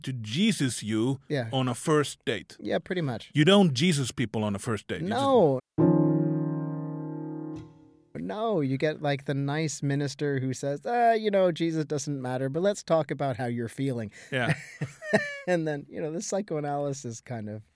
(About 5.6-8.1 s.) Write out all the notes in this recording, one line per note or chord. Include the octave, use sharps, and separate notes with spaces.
D#3 F3 C#4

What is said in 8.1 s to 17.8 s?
just... no. You get like the nice minister who says, ah, you know, Jesus doesn't matter, but let's talk about how you're feeling. Yeah. and then, you know, the psychoanalysis kind of